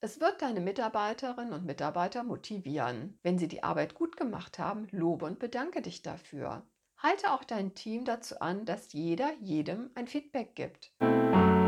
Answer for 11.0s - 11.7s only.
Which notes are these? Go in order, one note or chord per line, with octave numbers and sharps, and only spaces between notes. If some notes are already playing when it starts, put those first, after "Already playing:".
Already playing: B2 A3 C4 E4
F#2 F#3 A3